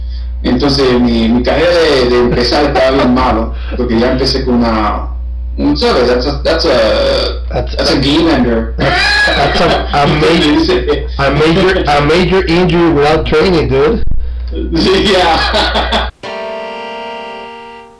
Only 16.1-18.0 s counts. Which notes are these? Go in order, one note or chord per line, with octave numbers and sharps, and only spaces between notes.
G3 A3 A#3 C4 G4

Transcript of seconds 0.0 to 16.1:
Entonces mi, mi carrera de, de empezar estaba bien malo, porque ya empecé con una ¿sabes? That's a, that's a, that's, that's a game ender. That's, a, a, major, a major, a major injury without training, dude. Ya,